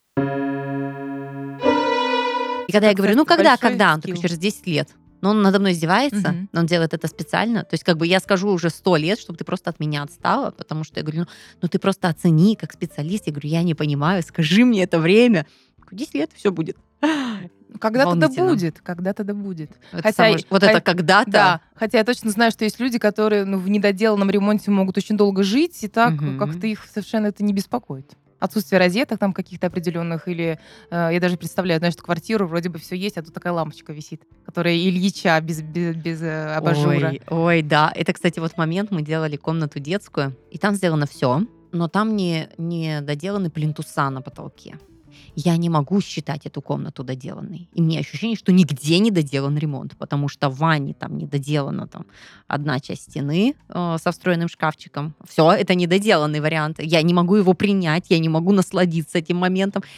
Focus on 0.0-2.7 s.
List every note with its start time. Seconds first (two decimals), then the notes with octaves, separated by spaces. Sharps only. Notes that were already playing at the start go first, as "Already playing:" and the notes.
0.17 C#3
1.63 C4 D4 A#4 B4